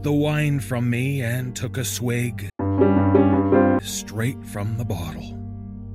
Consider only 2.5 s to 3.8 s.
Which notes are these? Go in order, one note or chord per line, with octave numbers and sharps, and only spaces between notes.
G2
G3 C#4
G2
G3 C#4
G2
G3 C4 F4 C5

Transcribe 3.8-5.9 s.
straight from the bottle.